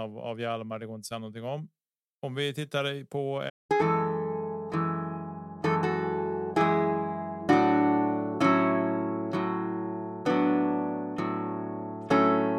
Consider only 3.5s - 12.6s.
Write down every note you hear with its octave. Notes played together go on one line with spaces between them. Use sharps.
G#4
F#2 E3 G#3 A4
F#2 E3 G#3
F#2 E3 G#3 A4
F#4 A4
F#2 E3 G#3 E4 G#4
A2 F#3 D4 F#4
A2 F#3 C#4 E4
A2 F#3
A2 F#3 B3 D4
A2 F#3
A2 F#3 A3 C#4